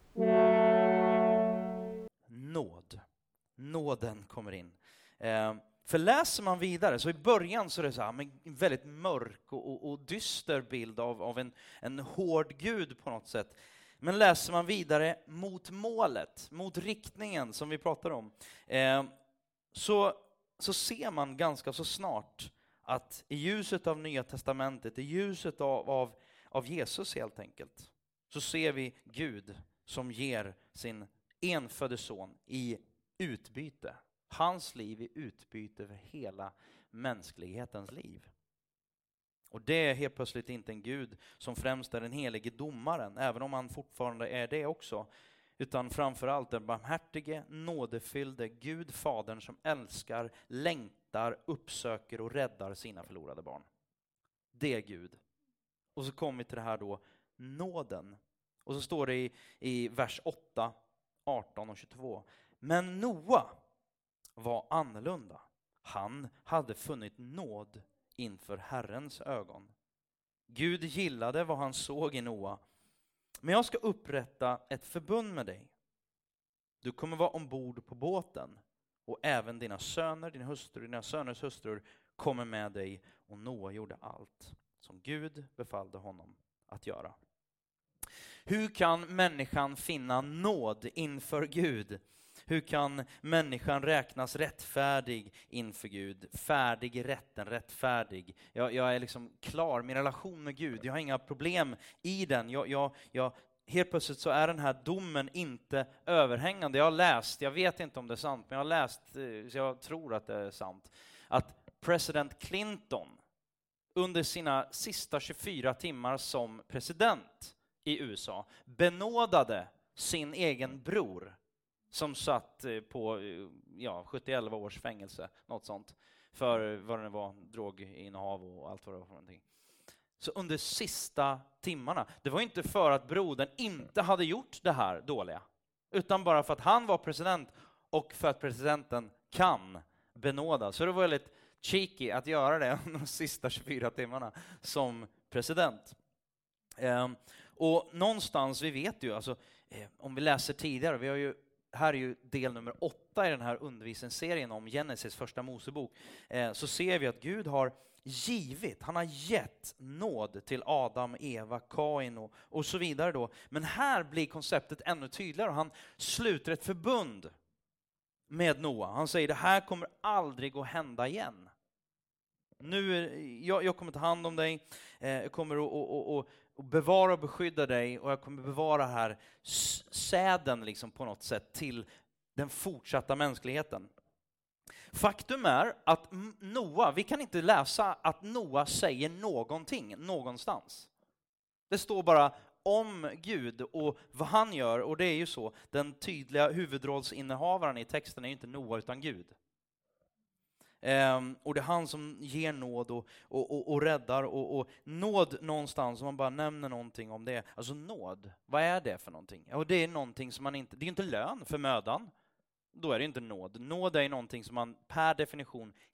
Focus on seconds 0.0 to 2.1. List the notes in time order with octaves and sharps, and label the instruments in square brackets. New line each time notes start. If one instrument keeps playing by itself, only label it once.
[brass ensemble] F#3 A3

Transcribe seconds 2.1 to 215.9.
nåd. Nåden kommer in. Ehm, för läser man vidare, så i början så är det så här, en väldigt mörk och, och, och, dyster bild av, av en, en hård Gud på något sätt. Men läser man vidare mot målet, mot riktningen som vi pratar om, eh, så, så ser man ganska så snart att i ljuset av Nya Testamentet, i ljuset av, av, av Jesus helt enkelt, så ser vi Gud som ger sin enfödde son i utbyte. Hans liv i utbyte för hela mänsklighetens liv. Och det är helt plötsligt inte en Gud som främst är den helige domaren, även om han fortfarande är det också, utan framförallt den barmhärtige, nådefyllde Gud Fadern som älskar, längtar, uppsöker och räddar sina förlorade barn. Det är Gud. Och så kommer vi till det här då, nåden. Och så står det i, i vers 8, 18 och 22. Men Noa var annorlunda. Han hade funnit nåd inför Herrens ögon. Gud gillade vad han såg i Noa men jag ska upprätta ett förbund med dig. Du kommer vara ombord på båten och även dina söner, din hustru, dina söners hustrur kommer med dig. Och Noa gjorde allt som Gud befallde honom att göra. Hur kan människan finna nåd inför Gud? Hur kan människan räknas rättfärdig inför Gud? Färdig i rätten, rättfärdig. Jag, jag är liksom klar, min relation med Gud, jag har inga problem i den. Jag, jag, jag, helt plötsligt så är den här domen inte överhängande. Jag har läst, jag vet inte om det är sant, men jag har läst, eh, så jag tror att det är sant, att president Clinton under sina sista 24 timmar som president i USA benådade sin egen bror som satt eh, på eh, ja, 71 års fängelse, något sånt, för vad det nu var, droginnehav och allt vad det var för någonting. Så under sista timmarna, det var inte för att brodern inte hade gjort det här dåliga, utan bara för att han var president och för att presidenten kan benåda. Så det var väldigt cheeky att göra det under de sista 24 timmarna som president. Ehm, och någonstans, vi vet ju, alltså, eh, om vi läser tidigare, vi har ju här är ju del nummer åtta i den här undervisningsserien om Genesis, första Mosebok, eh, så ser vi att Gud har givit, han har gett nåd till Adam, Eva, Kain och, och så vidare då. Men här blir konceptet ännu tydligare. Han sluter ett förbund med Noa. Han säger det här kommer aldrig att hända igen. Nu, eh, jag, jag kommer ta hand om dig, jag kommer att och, bevara och beskydda dig och jag kommer bevara här säden liksom på något sätt till den fortsatta mänskligheten. Faktum är att Noa, vi kan inte läsa att Noa säger någonting någonstans. Det står bara om Gud och vad han gör, och det är ju så, den tydliga huvudrollsinnehavaren i texten är ju inte Noa utan Gud. Um, och det är han som ger nåd och, och, och, och räddar. Och, och, nåd någonstans, om man bara nämner någonting om det. Alltså nåd, vad är det för någonting? Ja, det är någonting som man inte, det är inte lön för mödan. Då är det inte nåd. Nåd är någonting som man per definition